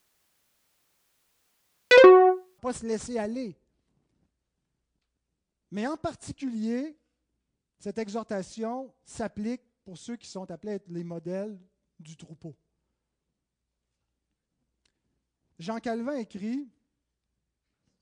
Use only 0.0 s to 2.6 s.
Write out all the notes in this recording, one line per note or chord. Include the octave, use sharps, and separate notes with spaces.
B4
C5
F#4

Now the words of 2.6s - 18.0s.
pas se laisser aller. Mais en particulier, cette exhortation s'applique pour ceux qui sont appelés à être les modèles du troupeau. Jean Calvin écrit